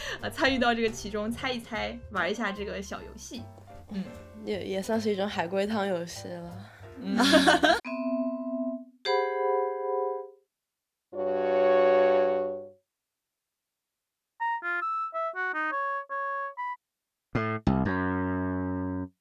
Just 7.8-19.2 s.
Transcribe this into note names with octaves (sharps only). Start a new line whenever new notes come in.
B3 C4 E5
G4 G#4 C5 F#5 B5
G2 F#4 C#5
A#5
F4
E6
E5
F#4
D#4
C#5
C#5
B5
A2
C2
F#2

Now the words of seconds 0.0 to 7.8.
呃参与到这个其中，猜一猜，玩一下这个小游戏。嗯，也也算是一种海龟汤游戏了。